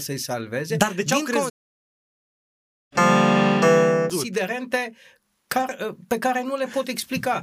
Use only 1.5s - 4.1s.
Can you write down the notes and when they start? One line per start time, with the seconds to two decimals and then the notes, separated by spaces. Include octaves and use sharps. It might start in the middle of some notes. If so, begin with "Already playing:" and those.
2.97 D3 F3 G3 A#3
3.62 E3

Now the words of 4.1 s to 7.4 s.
considerente care, pe care nu le pot explica.